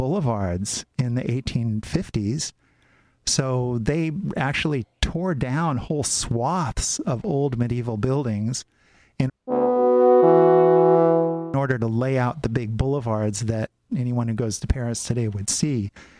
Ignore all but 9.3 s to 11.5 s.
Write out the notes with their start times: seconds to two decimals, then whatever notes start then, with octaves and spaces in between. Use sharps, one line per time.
9.49 D2 B3
9.78 F#4
10.23 E3
10.98 E4